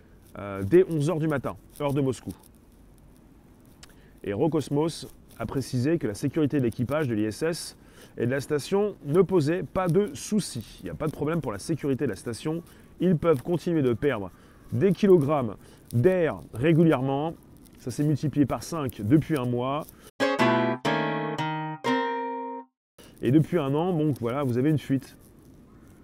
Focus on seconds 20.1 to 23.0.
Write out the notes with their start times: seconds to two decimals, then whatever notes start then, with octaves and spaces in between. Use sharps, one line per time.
20.20 C#4 G#4 C5 C#5
20.39 B2 A3 B3 E4 F4 G4
20.85 D#3 A3 A#3 C#4 D4
21.38 D#3
21.84 C4 A#4 C5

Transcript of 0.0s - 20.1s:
euh, dès 11h du matin, heure de Moscou. Et Rocosmos a précisé que la sécurité de l'équipage de l'ISS et de la station ne posait pas de soucis. Il n'y a pas de problème pour la sécurité de la station. Ils peuvent continuer de perdre des kilogrammes d'air régulièrement. Ça s'est multiplié par 5 depuis un mois.